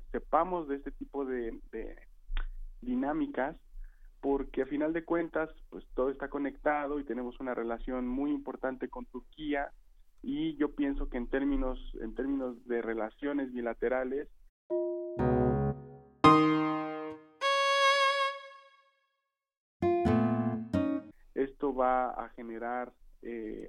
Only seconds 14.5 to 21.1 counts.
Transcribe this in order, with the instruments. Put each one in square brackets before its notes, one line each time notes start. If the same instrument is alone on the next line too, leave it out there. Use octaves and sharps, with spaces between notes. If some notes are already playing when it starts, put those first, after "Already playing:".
[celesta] F4 D#5
[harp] C#2 [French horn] B2 [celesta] A#5
[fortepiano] D#3 C6 D#6
[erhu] C#5
[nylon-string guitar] F4
A#2 A3 B3
C#4 D#4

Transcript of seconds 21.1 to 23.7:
esto va a generar eh,